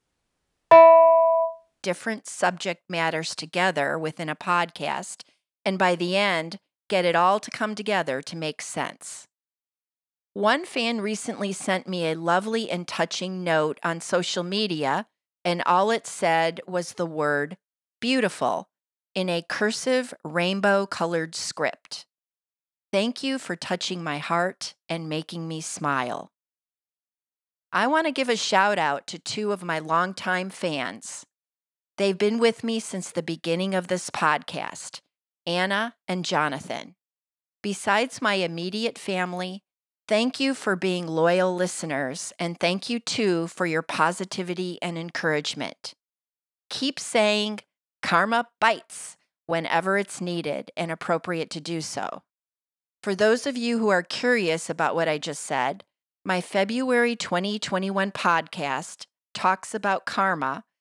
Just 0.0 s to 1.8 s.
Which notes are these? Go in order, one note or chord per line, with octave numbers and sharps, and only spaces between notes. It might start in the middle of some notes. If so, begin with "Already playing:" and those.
E5 B5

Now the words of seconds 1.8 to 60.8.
different subject matters together within a podcast, and by the end, get it all to come together to make sense. One fan recently sent me a lovely and touching note on social media, and all it said was the word beautiful in a cursive rainbow colored script. Thank you for touching my heart and making me smile. I want to give a shout out to two of my longtime fans. They've been with me since the beginning of this podcast Anna and Jonathan. Besides my immediate family, thank you for being loyal listeners, and thank you too for your positivity and encouragement. Keep saying, Karma bites whenever it's needed and appropriate to do so. For those of you who are curious about what I just said, my February 2021 podcast talks about karma